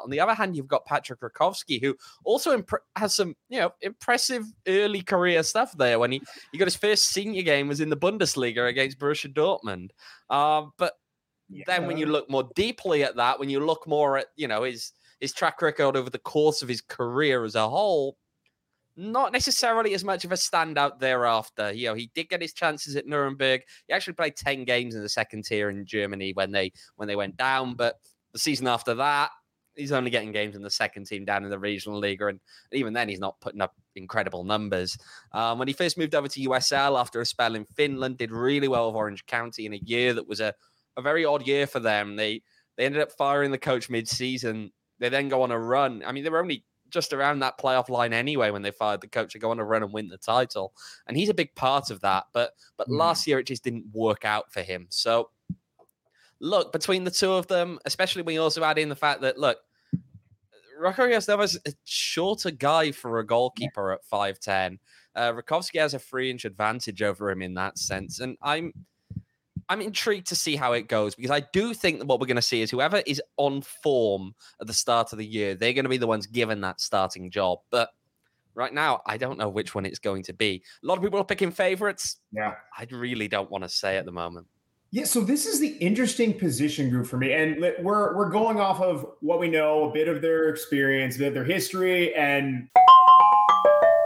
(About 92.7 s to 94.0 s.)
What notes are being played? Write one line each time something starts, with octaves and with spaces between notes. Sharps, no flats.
F#5
C6
C6
G#5
G#5
D6
D5
E5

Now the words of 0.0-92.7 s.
On the other hand, you've got Patrick Rakovsky, who also imp- has some you know impressive early career stuff there. When he he got his first senior game was in the Bundesliga against Borussia Dortmund. Uh, but yeah. then when you look more deeply at that, when you look more at you know his his track record over the course of his career as a whole, not necessarily as much of a standout thereafter. You know, he did get his chances at Nuremberg. He actually played 10 games in the second tier in Germany when they when they went down, but the season after that, he's only getting games in the second team down in the regional league, and even then, he's not putting up incredible numbers. Um, when he first moved over to USL after a spell in Finland, did really well with Orange County in a year that was a, a very odd year for them. They they ended up firing the coach mid-season. They then go on a run. I mean, they were only just around that playoff line anyway when they fired the coach to go on a run and win the title. And he's a big part of that. But but mm. last year it just didn't work out for him. So look, between the two of them, especially when you also add in the fact that look, Rocco Rios-Novo's a shorter guy for a goalkeeper at 5'10. Uh, Rakovsky has a three inch advantage over him in that sense. And I'm I'm intrigued to see how it goes because I do think that what we're going to see is whoever is on form at the start of the year, they're going to be the ones given that starting job. But right now, I don't know which one it's going to be. A lot of people are picking favorites. Yeah. I really don't want to say at the moment. Yeah, so this is the interesting position group for me, and we're we're going off of what we know, a bit of their experience, a bit of their history, and